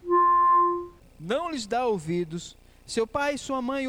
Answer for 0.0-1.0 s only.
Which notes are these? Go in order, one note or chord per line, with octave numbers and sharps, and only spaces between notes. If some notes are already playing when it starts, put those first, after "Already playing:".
F4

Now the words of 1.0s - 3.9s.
não lhes dá ouvidos, seu pai e sua mãe